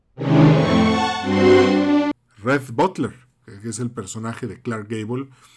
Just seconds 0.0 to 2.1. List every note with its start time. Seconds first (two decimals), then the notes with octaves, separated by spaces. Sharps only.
0.15 C3 D#3 E3 G#3 C#4 D4
0.47 F2 A2 A3 C4 C#6
0.80 F#5 A5 C#6
1.20 G2 C4 F#4 C6
1.63 D4